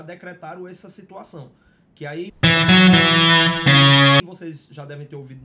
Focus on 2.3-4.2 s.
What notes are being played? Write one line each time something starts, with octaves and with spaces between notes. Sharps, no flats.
E3
F#3
E3
C#3